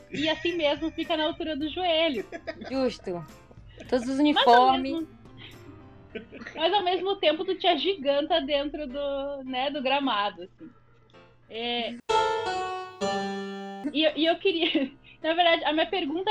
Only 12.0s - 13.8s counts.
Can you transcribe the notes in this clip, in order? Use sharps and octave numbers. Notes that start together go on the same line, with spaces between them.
E4 A4 A#4 C5
F#4
G3 D5